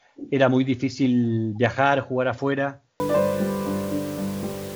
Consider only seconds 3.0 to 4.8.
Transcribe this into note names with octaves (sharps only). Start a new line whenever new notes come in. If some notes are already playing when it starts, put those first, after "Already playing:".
Already playing: G2 D3 B4
D5
G2 C5
G3
G2
D3
G2
G3